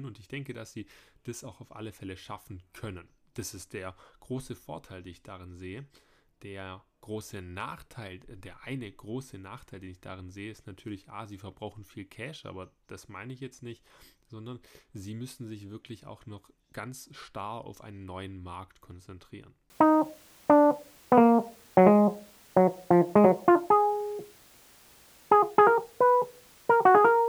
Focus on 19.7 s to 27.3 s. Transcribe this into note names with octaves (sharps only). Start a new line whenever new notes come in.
D#4
D4
B3
A#3
F#3
G#3
F#3
F3
G#3
F#3
F4
G#4
G#4
G#4
A#4
B4
A#4
F#4
G#4
A#4